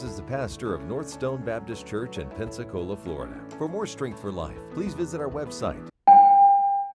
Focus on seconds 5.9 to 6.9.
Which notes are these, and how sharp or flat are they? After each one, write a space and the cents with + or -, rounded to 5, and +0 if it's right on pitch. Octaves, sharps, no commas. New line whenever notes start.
G5 +30